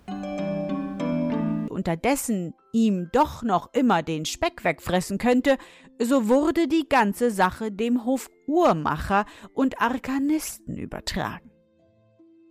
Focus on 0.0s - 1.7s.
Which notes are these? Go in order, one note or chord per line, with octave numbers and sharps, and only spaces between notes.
G3 D4 F#5
D5
E3 G3 D4 D5
G3 C#4
E3 B3 D4 D5
E3 A3 D4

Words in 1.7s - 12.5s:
unterdessen ihm doch noch immer den Speck wegfressen könnte, so wurde die ganze Sache dem Hofuhrmacher und Arkanisten übertragen.